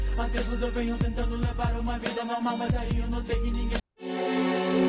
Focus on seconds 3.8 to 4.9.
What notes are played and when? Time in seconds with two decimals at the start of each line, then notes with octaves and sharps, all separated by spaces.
3.95 F#3 C4 F#4 A4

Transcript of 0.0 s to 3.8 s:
Há tempos eu venho tentando levar uma vida normal, mas aí eu notei que ninguém